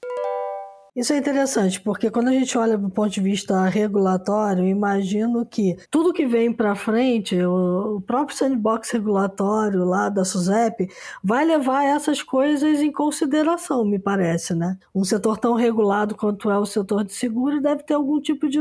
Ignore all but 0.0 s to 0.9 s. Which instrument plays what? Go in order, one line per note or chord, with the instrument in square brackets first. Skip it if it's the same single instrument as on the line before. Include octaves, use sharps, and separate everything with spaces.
[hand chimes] B4
B5
D5
G5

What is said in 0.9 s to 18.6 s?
Isso é interessante, porque quando a gente olha do ponto de vista regulatório, imagino que tudo que vem para frente, o próprio sandbox regulatório lá da SUSEP vai levar essas coisas em consideração, me parece, né? Um setor tão regulado quanto é o setor de seguro deve ter algum tipo de